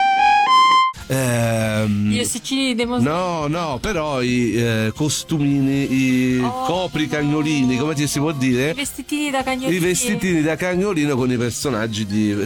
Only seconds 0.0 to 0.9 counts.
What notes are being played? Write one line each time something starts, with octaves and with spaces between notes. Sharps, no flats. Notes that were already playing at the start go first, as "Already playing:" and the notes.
Already playing: G5
G#5
C6